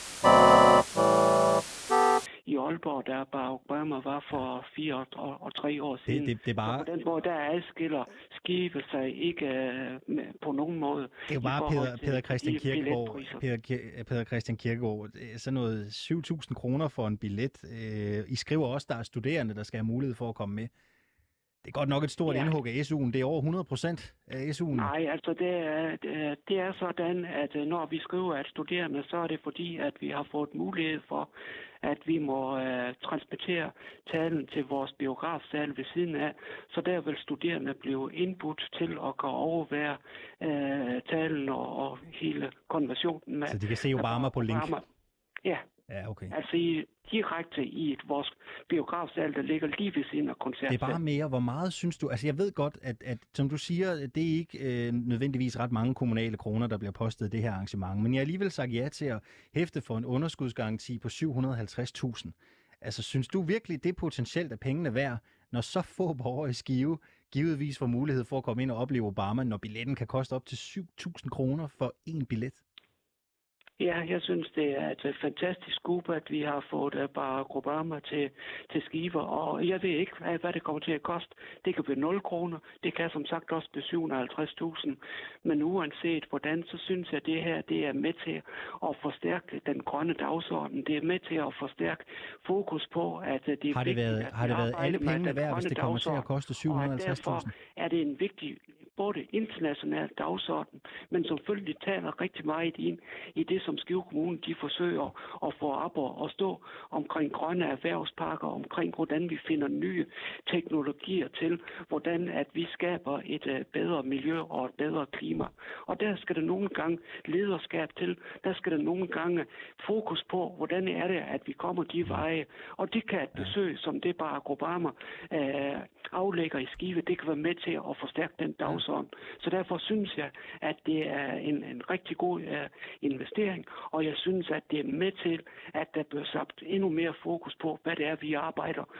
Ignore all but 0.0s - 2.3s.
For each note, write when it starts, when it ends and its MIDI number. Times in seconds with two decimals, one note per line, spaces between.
0.24 0.80 38
0.24 0.80 47
0.24 0.80 54
0.24 0.80 60
0.24 0.80 74
0.24 0.80 83
0.96 1.59 45
0.96 1.59 52
0.96 1.59 55
1.90 2.17 59
1.90 2.17 67
1.90 2.17 69